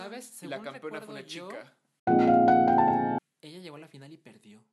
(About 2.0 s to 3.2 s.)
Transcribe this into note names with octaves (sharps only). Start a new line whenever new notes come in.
A#2 F3 G#3 C4 D#4 F#5
F5
F#5
G5
A5
G#5